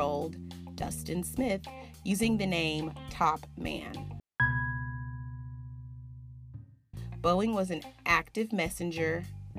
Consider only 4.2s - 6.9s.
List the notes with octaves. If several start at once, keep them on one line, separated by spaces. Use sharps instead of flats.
C#2 B2 B5 G#6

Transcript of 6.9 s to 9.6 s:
Boehning was an active messenger